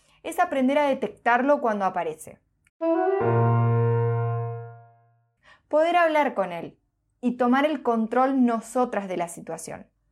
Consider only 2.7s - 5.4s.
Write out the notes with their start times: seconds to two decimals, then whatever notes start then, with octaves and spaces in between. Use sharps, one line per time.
2.82 E4
2.94 F#4
3.07 G4
3.20 A#2 A#4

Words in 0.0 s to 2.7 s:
es aprender a detectarlo cuando aparece,